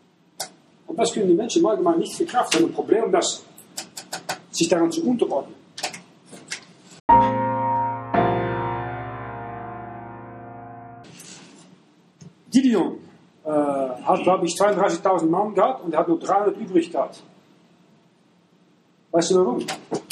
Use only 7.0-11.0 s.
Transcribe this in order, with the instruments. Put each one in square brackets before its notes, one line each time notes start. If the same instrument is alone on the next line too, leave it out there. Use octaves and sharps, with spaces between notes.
[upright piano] A#2 G#3 C4 [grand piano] A#5
[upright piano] C2 A#2 F3 A#3 F4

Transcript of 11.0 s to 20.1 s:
Gideon äh, hat, glaube ich, 32.000 Mann gehabt und er hat nur 300 übrig gehabt. Weißt du warum?